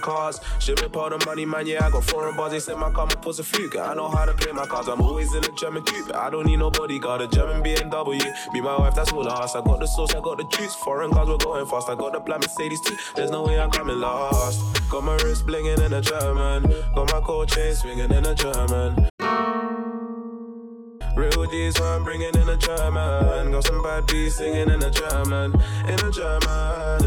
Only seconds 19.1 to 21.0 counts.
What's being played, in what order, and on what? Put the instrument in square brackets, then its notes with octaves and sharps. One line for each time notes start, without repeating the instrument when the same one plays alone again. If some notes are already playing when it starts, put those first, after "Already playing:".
[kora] A3 A#3 F#4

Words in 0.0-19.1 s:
cars. Shipping part of money, man, yeah, I got foreign bars. They said my car, my a fugue. I know how to play my cards. I'm always in a German coupe. I don't need no bodyguard, a German BMW. Be my wife, that's all I ask. I got the sauce, I got the juice. Foreign cars, we're going fast. I got the black Mercedes too. There's no way I'm coming last. Got my wrist blinging in a German. Got my gold chain swinging in a German.